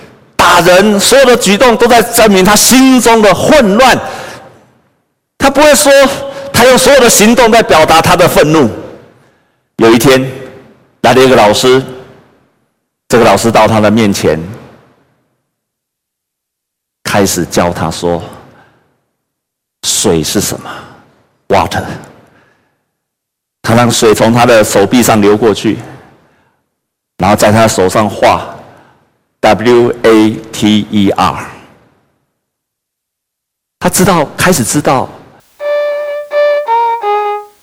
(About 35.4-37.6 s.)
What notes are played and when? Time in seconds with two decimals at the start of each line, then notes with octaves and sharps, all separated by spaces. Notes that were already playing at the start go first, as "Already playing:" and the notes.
35.62 D5
36.32 D5
36.69 A#4
37.03 G#4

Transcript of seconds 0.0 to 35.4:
打人，所有的举动都在证明他心中的混乱。他不会说，他用所有的行动在表达他的愤怒。有一天。来了一个老师，这个老师到他的面前，开始教他说：“水是什么？Water。” 他让水从他的手臂上流过去，然后在他手上画 W-A-T-E-R。他知道，开始知道，